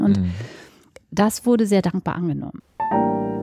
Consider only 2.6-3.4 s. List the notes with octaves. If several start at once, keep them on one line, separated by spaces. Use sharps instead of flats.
A5
A1 A2 G3 A#3 D4 G5 A#5